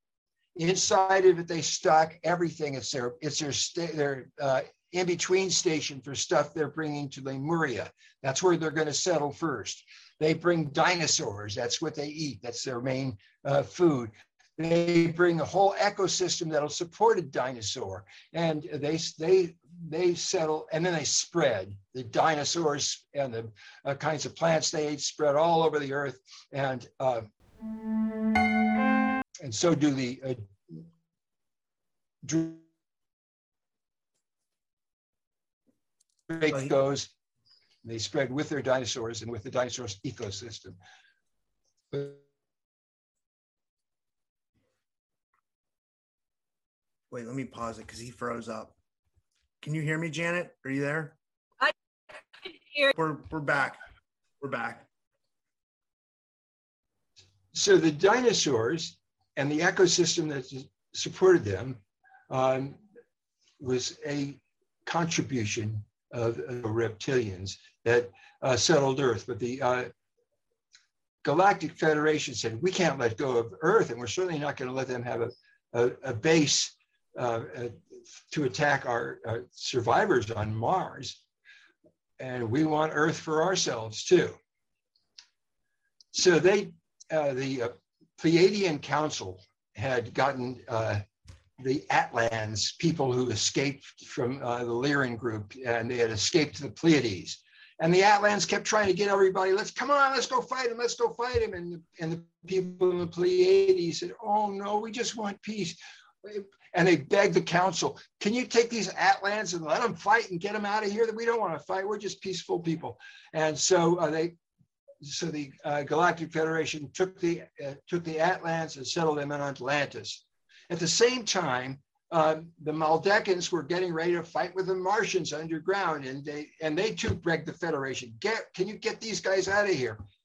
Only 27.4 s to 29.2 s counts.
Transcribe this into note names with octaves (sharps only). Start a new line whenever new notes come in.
A3
F#5 C7
C4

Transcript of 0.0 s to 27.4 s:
Inside of it, they stock everything. It's their it's their their uh, in between station for stuff they're bringing to Lemuria. That's where they're going to settle first. They bring dinosaurs. That's what they eat. That's their main uh, food. They bring a whole ecosystem that'll support a dinosaur, and they they they settle, and then they spread the dinosaurs and the uh, kinds of plants they ate spread all over the earth, and uh,